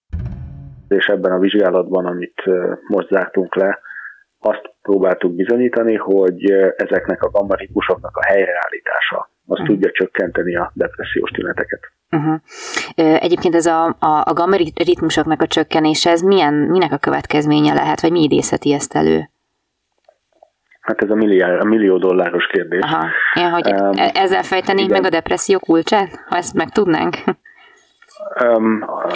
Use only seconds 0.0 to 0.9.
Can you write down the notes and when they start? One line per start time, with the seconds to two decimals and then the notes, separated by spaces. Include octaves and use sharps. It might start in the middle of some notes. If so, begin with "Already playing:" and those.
0.13 E2
0.19 B2
0.25 F#2
0.32 C#3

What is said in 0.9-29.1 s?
és ebben a vizsgálatban, amit most zártunk le, azt próbáltuk bizonyítani, hogy ezeknek a gamma ritmusoknak a helyreállítása az uh-huh. tudja csökkenteni a depressziós tüneteket. Uh-huh. Egyébként ez a, a, a gamma ritmusoknak a csökkenése, ez milyen, minek a következménye lehet, vagy mi idézheti ezt elő? Hát ez a, milliárd, a millió dolláros kérdés. Aha. Ja, hogy um, ezzel fejtenénk igen. meg a depresszió kulcsát, ha ezt meg tudnánk? Um,